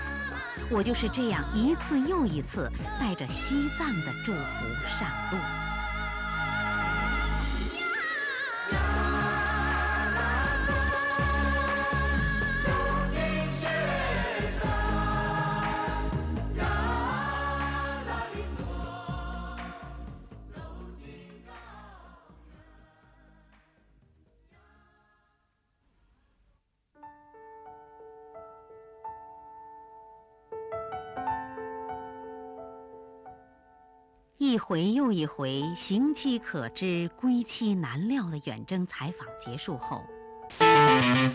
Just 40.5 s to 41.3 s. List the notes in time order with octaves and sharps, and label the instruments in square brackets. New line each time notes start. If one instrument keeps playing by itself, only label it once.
[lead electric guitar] E3 [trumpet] A4
[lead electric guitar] D3
C3
B2
C3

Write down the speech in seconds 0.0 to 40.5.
我就是这样一次又一次带着西藏的祝福上路。一回又一回，行期可知，归期难料的远征采访结束后，